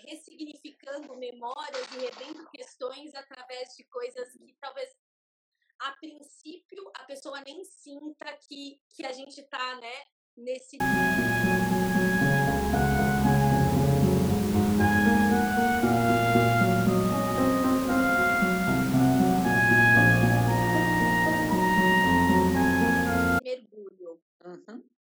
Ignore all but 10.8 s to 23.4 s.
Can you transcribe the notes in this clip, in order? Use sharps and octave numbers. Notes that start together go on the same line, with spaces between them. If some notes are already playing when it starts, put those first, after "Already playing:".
Already playing: C3 F#3 G#5
F#3
A#2
F#3
F#3 G#5
F#3
C#3
C#2
C#2 F#5
C#2
C#3 G#5
F1
C#3
F#3
G#2
G#2
G#2 G#5
A#3
A#3 F#5
A#3
A#2 F5
A#2
A#2
F#3
F#3 D#5
C#4
C4
C4
C4 F5
F#4
F#3
C2
C3 F#5
F#3
A#2 G#5
A#2
A#1
A#2
F3 A#5
D#4
A#3
D#4
F#3 A#5
F#3
F2
F#3
F2 G#5
A#3
F2 F5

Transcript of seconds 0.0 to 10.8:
ressignificando memórias e revendo questões através de coisas que talvez a princípio a pessoa nem sinta que, que a gente está né, nesse